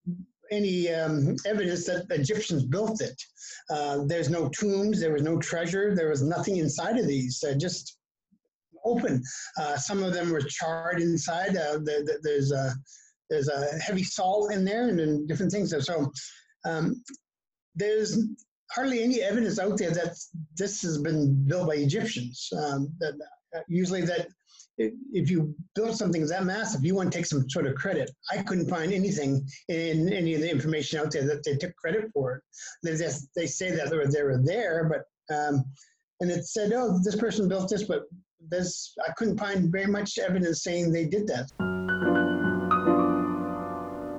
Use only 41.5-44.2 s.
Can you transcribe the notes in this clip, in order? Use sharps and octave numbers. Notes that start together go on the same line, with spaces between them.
F#2 F6
F#6
F3 B3 D4 F4 F#6
F#6
F#2
D#6
F3 B3 D4 F4
D6